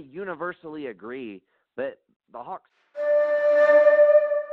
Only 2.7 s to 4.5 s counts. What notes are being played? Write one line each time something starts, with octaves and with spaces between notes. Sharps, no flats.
D5